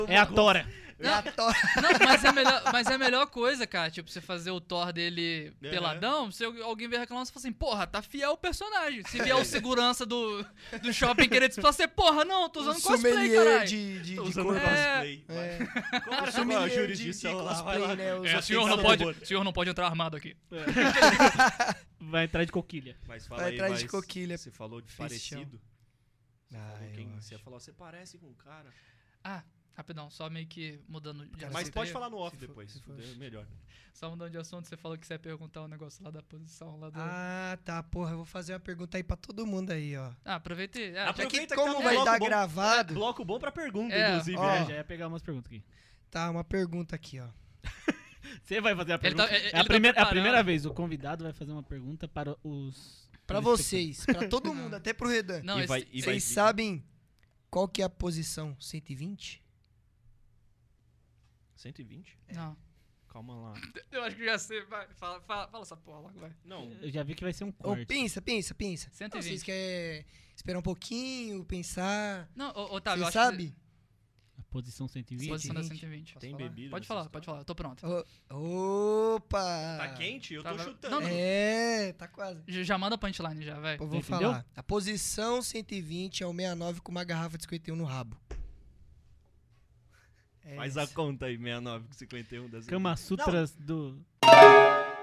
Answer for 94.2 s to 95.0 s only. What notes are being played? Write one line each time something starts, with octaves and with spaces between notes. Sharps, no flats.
G#4 D5 E5 F#5 A#5